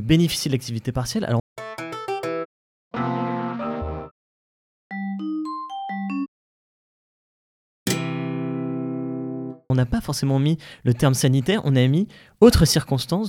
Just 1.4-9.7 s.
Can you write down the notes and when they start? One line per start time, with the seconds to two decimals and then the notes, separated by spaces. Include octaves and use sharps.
1.58 A3
1.78 E3
1.92 A4
2.08 G4
2.23 E3
2.94 C3 F3 A#3 B3
3.59 C3 D#3 C4 D5 D#6 E6
3.81 D#2
4.91 G3
5.19 D#4
5.45 C6
5.70 G5
5.89 G3
6.10 C#4
7.87 C3 E3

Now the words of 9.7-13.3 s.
on n'a pas forcément mis le terme sanitaire, on a mis autres circonstances